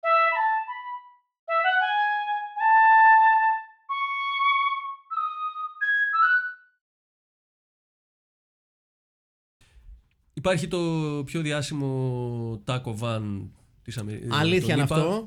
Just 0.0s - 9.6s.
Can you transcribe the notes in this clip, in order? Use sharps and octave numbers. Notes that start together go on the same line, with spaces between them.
E5
B5
A5
B5
E5
F#5
G#5
G#5
A5
C#6
E6
D#6
G#6
E6
F#6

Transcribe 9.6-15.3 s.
υπάρχει το πιο διάσημο taco van της Αμερικής. Αλήθεια είναι αυτό.